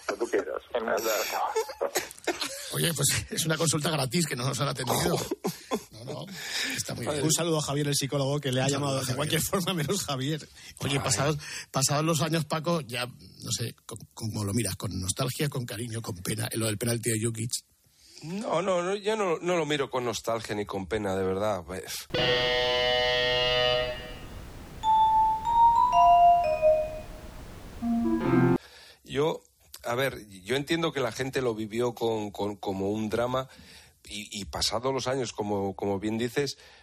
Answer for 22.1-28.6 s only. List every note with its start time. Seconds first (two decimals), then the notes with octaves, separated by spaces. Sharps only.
22.15 B4 D#5
24.83 A5
25.45 A#5
25.76 B5
25.93 F5
26.44 D#5
27.82 A#3
28.04 E4
28.21 C3 F3
28.35 B3